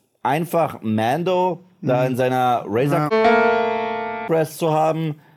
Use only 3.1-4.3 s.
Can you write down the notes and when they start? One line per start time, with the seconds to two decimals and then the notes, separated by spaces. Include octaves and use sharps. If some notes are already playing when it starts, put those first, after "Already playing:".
Already playing: A3
3.24 A#3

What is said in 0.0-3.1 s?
einfach Mando mhm. da in seiner Razor ja.